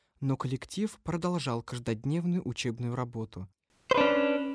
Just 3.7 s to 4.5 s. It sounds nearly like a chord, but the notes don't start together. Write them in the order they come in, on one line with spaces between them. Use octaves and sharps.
C5 B4 D4 C#4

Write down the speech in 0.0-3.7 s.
но коллектив продолжал каждодневную учебную работу.